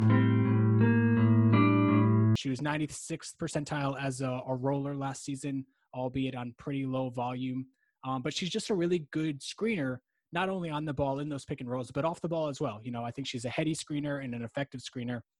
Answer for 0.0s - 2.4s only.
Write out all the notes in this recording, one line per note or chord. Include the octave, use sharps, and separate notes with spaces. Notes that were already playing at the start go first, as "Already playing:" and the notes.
Already playing: A2
G3 C4
A2
A#3
A2
G3 D4
A2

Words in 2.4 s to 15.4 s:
She was 96th percentile as a, a roller last season, albeit on pretty low volume. Um, but she's just a really good screener, not only on the ball in those pick and rolls, but off the ball as well. You know, I think she's a heady screener and an effective screener